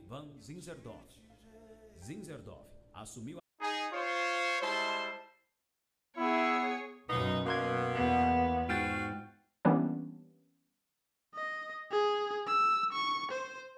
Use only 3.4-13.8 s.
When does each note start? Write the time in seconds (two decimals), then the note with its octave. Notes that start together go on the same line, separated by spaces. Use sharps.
3.61 D#4 G#4
3.92 F4 C5 C#5
4.62 G3 G#3 E4 C5 A5 C6
6.17 B3 E4 G#4 C#5
7.10 B1 F#2 A#3 B3 D#4
7.46 B2 A#3 C6 G#6
7.95 E2 B3
8.69 G#2 F4 F#4 G5 A6
9.65 E3 G3 A#3 B3 C#4 D4
11.34 D#5
11.91 G#4
12.47 E6
12.92 C#6
13.32 C5